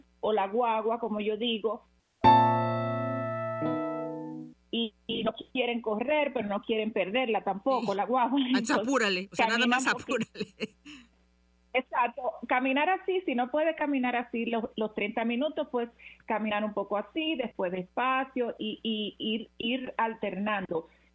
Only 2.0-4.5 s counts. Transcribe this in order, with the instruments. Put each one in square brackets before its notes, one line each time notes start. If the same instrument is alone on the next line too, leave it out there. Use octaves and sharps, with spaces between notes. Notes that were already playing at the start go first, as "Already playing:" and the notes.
[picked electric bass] A#2 [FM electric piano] C4 C#5 [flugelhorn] E5 [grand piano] A5
[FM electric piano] D#3 B3